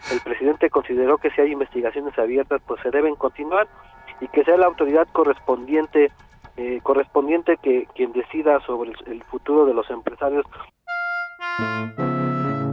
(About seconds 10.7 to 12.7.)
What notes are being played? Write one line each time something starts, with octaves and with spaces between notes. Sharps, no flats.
F5
F4
A2 A3
C#3 F3 B3 E5
A2 C#3